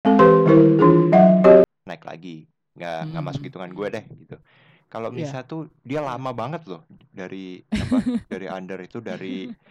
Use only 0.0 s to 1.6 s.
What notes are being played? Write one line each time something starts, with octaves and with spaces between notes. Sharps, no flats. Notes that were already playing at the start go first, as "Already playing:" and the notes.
G#3 C4 A4
E3 G4 B4 C5 C6
D#3 G3 E4 A#4 C5
E3 D4 F4 G#4
F#3 E5 F#5
C4 F#4 G4 C#5 D#5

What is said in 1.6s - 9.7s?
naik lagi. Nggak nggak Hmm. masuk hitungan gue deh gitu. Kalau Iya. Misa tuh dia lama banget loh dari apa dari under itu dari